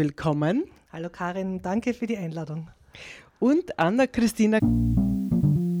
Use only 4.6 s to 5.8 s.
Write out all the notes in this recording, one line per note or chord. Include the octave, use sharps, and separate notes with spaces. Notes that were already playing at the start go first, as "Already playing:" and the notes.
A#1 A#2 A#3 D4
G3 C4
F3 A#3
D3 G3
F3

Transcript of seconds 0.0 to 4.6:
willkommen. Hallo Karin, danke für die Einladung und Anna-Christina